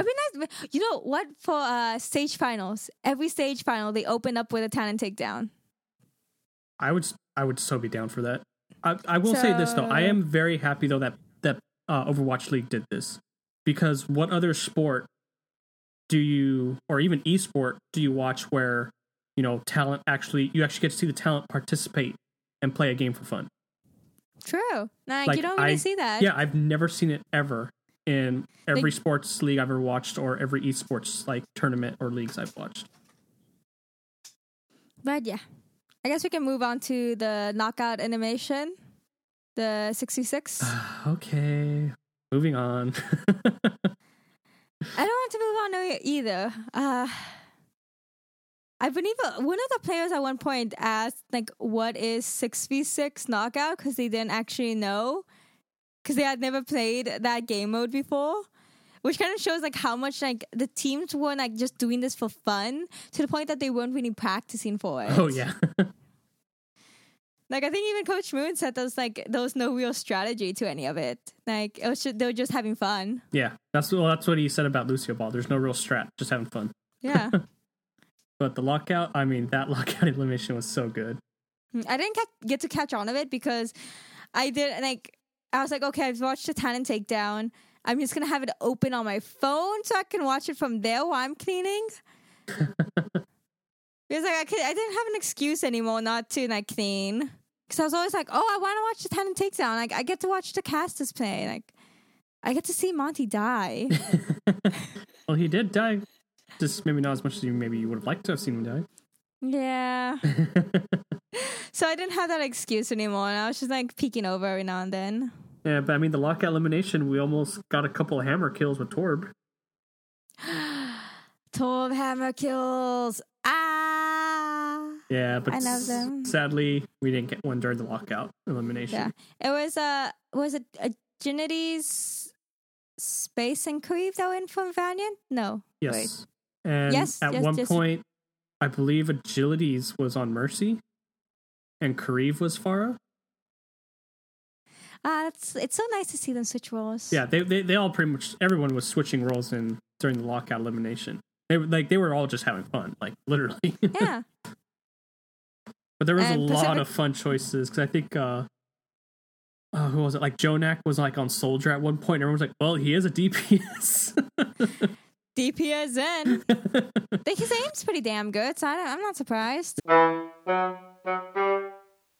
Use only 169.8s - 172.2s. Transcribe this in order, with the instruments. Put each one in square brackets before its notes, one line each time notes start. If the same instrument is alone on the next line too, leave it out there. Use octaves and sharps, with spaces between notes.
[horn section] E3
F#3
F#3
G3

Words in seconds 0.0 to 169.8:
It'd be nice. You know what? For uh, stage finals, every stage final they open up with a talent takedown. I would I would so be down for that. I, I will say this though, I am very happy though that that uh, Overwatch League did this because what other sport do you or even esport do you watch where you know talent actually you actually get to see the talent participate and play a game for fun? True. Like, Like, you don't really I- see that. Yeah, I've never seen it ever in every Like- sports league I've ever watched or every esports like tournament or leagues I've watched. But yeah, I guess we can move on to the knockout animation, the sixty-six. okay, moving on. I don't want to move on either. Uh, I believe uh, one of the players at one point asked, like, what is 6v6 knockout? Because they didn't actually know. Because they had never played that game mode before. Which kind of shows, like, how much, like, the teams were, like, just doing this for fun to the point that they weren't really practicing for it. oh yeah. Like, I think even Coach Moon said there was, like, there was no real strategy to any of it. Like, it was just, they were just having fun. Yeah, that's well, that's what he said about Lucio Ball. There's no real strat, just having fun. Yeah. But the lockout, I mean, that lockout elimination was so good. Mm, I didn't get to catch on of it because I did like I was like, okay, I've watched the Talent Takedown. I'm just gonna have it open on my phone so I can watch it from there while I'm cleaning. because like I could, I didn't have an excuse anymore not to like clean. Because I was always like, oh, I want to watch the Talent Takedown. Like I get to watch the casters play. Like I get to see Monty die. Well, he did die, just maybe not as much as you maybe you would have liked to have seen him die. yeah. so I didn't have that excuse anymore, and I was just like peeking over every now and then. Yeah, but I mean, the lockout elimination, we almost got a couple of hammer kills with Torb. Torb hammer kills. Ah. Yeah, but I love them. sadly, we didn't get one during the lockout elimination. Yeah. It was uh was it Agilities Space and Creeve that went from Valiant? No. Yes. Wait. And Yes, at yes, one yes. point, I believe Agilities was on Mercy, and Kariv was Farah. Ah, that's it's so nice to see them switch roles. Yeah, they, they they all pretty much everyone was switching roles in during the lockout elimination. They were like they were all just having fun, like literally. Yeah. but there was And a lot of fun choices because I think uh, uh, who was it? Like Jonak was like on Soldier at one point. And everyone was like, "Well, he is a DPS." DPS in. Like his aim's pretty damn good, so I don't, I'm not surprised.